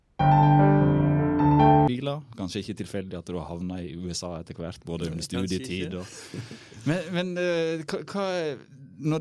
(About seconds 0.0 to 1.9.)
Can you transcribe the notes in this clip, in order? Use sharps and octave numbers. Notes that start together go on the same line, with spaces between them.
G1 G5
A5
D3 G5
G3
F2
G1
D3
D2 A5
A5
A3 G5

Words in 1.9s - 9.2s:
biler. Kanskje ikke tilfeldig at du har havna i USA etter hvert, både under studietid og Men, men hva, når